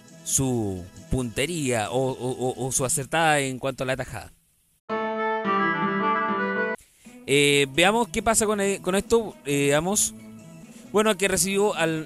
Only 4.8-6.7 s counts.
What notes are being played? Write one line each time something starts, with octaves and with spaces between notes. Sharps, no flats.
A3 A4
A4
G3 G4
E3 E4
D4
G3 E4
A3 D4
E4
D4
G3
B4
A3 B4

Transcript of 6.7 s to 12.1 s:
Eh, veamos qué pasa con, eh, con esto. Eh, veamos. Bueno, que recibió al-